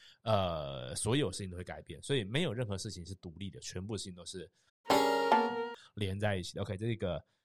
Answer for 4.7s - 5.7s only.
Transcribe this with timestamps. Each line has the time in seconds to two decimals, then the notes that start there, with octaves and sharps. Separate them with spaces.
4.90 D3 G3 C#4 D4 G#4 A#4
5.32 A#3 B3 A5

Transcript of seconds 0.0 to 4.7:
呃，所有事情都会改变，所以没有任何事情是独立的，全部事情都是